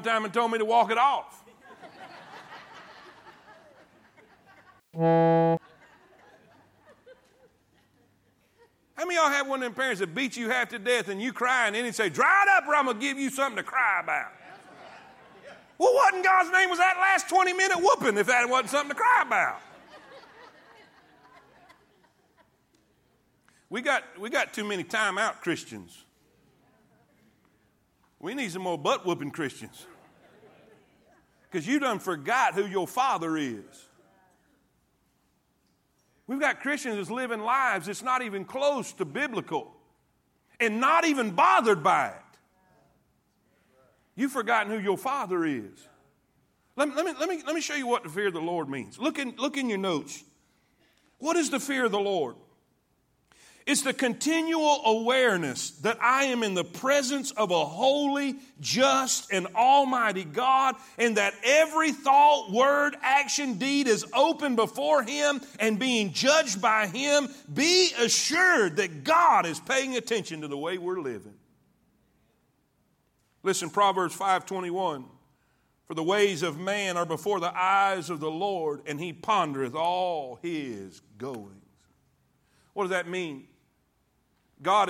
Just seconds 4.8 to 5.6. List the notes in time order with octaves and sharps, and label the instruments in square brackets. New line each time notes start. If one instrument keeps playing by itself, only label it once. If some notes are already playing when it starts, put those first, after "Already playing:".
[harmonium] E3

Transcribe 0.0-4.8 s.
time and told me to walk it off.